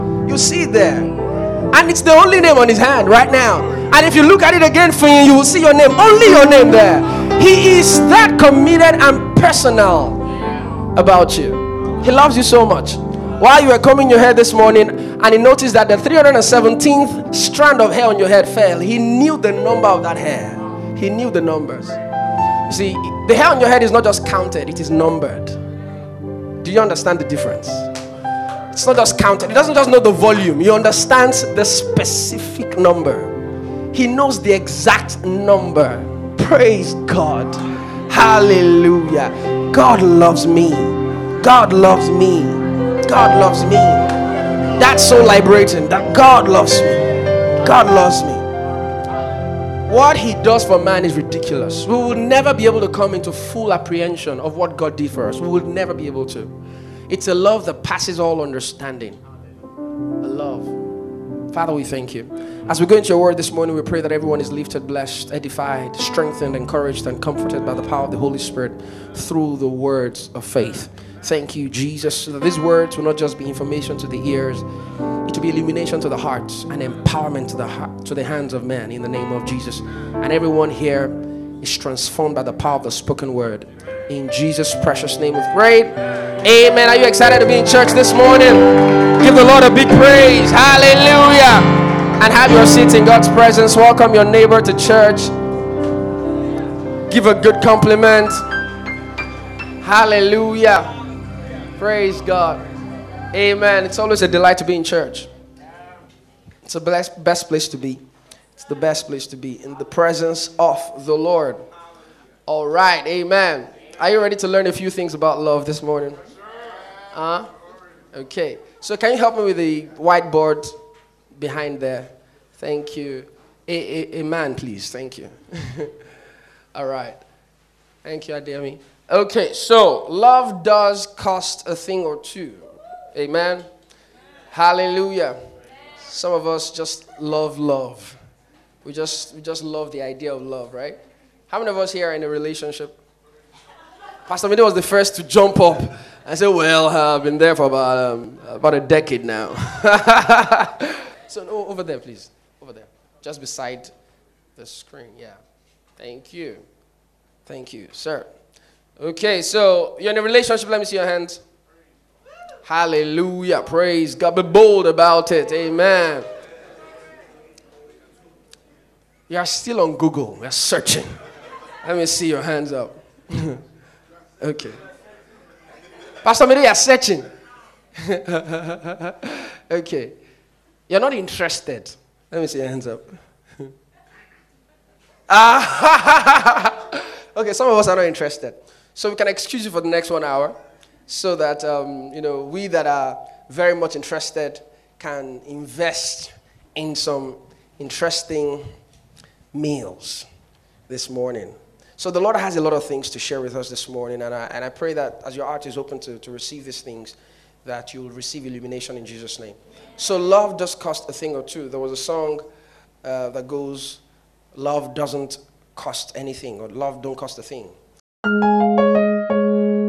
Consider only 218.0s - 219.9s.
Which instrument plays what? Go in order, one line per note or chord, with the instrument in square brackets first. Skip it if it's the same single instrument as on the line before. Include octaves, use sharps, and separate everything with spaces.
[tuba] G#3 [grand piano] F6
[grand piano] G#5
F5
C#5
D#5
[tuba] G#3 [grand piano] C#5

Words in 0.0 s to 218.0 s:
You see it there. And it's the only name on his hand right now. And if you look at it again for you, you will see your name. Only your name there. He is that committed and personal about you. He loves you so much. While you were combing your hair this morning, and he noticed that the 317th strand of hair on your head fell, he knew the number of that hair. He knew the numbers. You see, the hair on your head is not just counted, it is numbered. Do you understand the difference? It's not just counted, he doesn't just know the volume, he understands the specific number. He knows the exact number. Praise God. Hallelujah. God loves me. God loves me. God loves me. That's so liberating that God loves me. God loves me. What he does for man is ridiculous. We will never be able to come into full apprehension of what God did for us. We will never be able to. It's a love that passes all understanding. A love Father, we thank you. As we go into your word this morning, we pray that everyone is lifted, blessed, edified, strengthened, encouraged, and comforted by the power of the Holy Spirit through the words of faith. Thank you, Jesus, so that these words will not just be information to the ears, it will be illumination to the hearts and empowerment to the heart, to the hands of men in the name of Jesus. And everyone here is transformed by the power of the spoken word. In Jesus' precious name we pray. Amen. Are you excited to be in church this morning? Give the Lord a big praise. Hallelujah. And have your seat in God's presence. Welcome your neighbor to church. Give a good compliment. Hallelujah. Praise God. Amen. It's always a delight to be in church. It's the best, best place to be. It's the best place to be in the presence of the Lord. All right. Amen. Are you ready to learn a few things about love this morning? Huh? Okay. So, can you help me with the whiteboard behind there? Thank you. A, a, a man, please. Thank you. All right. Thank you, Ademi. Okay, so love does cost a thing or two. Amen. Hallelujah. Some of us just love love. We just we just love the idea of love, right? How many of us here are in a relationship? Pastor Mide was the first to jump up and say, "Well, I've been there for about um, about a decade now." so no, over there, please, over there, just beside the screen. Yeah. Thank you. Thank you, sir. Okay, so you're in a relationship. Let me see your hands. Hallelujah. Praise God. Be bold about it. Amen. You are still on Google. You're searching. Let me see your hands up. okay. Pastor Mide, you're searching. okay. You're not interested. Let me see your hands up. ah, okay, some of us are not interested. So we can excuse you for the next one hour so that, um, you know, we that are very much interested can invest in some interesting meals this morning. So the Lord has a lot of things to share with us this morning, and I, and I pray that as your heart is open to, to receive these things, that you'll receive illumination in Jesus' name. So love does cost a thing or two. There was a song uh, that goes, "Love doesn't cost anything," or "Love don't cost a thing."